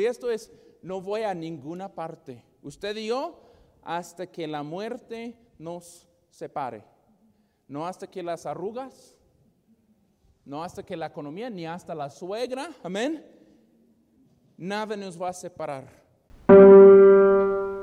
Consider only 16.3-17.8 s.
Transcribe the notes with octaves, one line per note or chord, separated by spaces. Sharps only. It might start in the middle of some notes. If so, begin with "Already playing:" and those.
G3